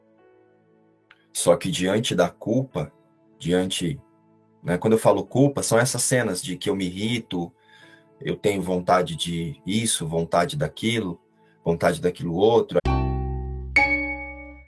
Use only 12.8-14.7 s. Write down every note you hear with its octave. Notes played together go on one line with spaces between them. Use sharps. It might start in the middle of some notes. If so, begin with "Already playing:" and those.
C2 F#4 G5 A5
D4 C#5 G#5 C#7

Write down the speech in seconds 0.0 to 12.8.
Só que diante da culpa, diante. Né, quando eu falo culpa, são essas cenas de que eu me irrito, eu tenho vontade de isso, vontade daquilo, vontade daquilo outro.